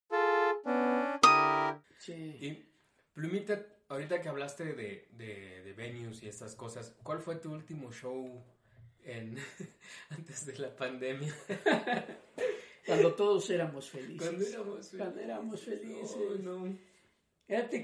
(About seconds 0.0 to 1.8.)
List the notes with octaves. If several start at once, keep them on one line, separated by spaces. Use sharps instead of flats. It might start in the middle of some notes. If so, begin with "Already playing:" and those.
F4 G#4 A4
B3 C#4 D4
D3 E4 G4 A#4 D#6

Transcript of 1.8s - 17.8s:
Sí. Y, Plumita, ahorita que hablaste de, de, de venues y estas cosas, ¿cuál fue tu último show en, antes de la pandemia? Cuando todos éramos felices. Cuando éramos Cuando éramos felices. No, no. Fíjate